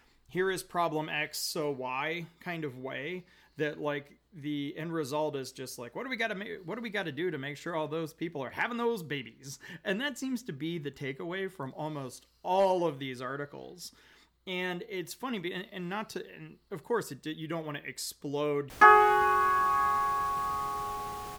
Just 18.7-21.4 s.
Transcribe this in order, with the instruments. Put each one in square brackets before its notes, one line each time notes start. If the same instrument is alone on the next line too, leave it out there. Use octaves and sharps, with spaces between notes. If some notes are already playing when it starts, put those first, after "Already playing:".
[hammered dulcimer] F#4 G#4